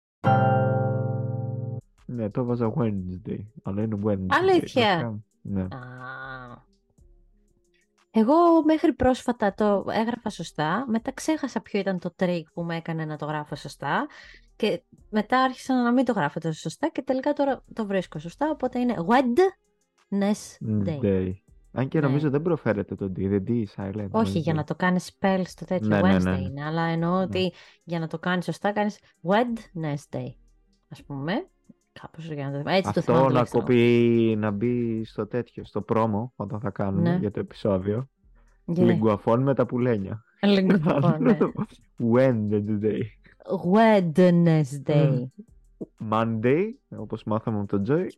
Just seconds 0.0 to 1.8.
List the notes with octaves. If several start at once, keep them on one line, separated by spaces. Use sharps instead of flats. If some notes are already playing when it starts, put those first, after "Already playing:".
A2 C3 G3 G5 F6